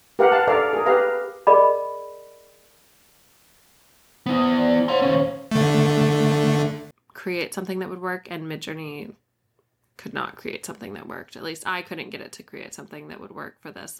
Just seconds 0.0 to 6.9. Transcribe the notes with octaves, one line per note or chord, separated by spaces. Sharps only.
G4 A#4 B4 F5 F#5
F5 A5
A4 A#4 D5 F5
G#4 A#4
G4 B4 F5 A#5
G#4 A#4 D5 D#5 B5
B3 E4 C5 D#6
C5 D5
C5 C#5 F5 F#5 C6
D#2 C#4
D3 A3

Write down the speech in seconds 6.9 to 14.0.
create something that would work, and Midjourney could not create something that worked. At least I couldn't get it to create something that would work for this.